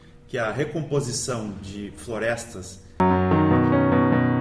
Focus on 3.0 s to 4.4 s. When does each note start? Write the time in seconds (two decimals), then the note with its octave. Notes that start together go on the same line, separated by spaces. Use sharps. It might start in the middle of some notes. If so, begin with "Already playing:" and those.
Already playing: F#2 F#3
3.10 F#2
3.31 D#3
3.51 B2
3.72 C#4
3.92 B2
4.12 B2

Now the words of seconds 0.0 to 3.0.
que a recomposição de florestas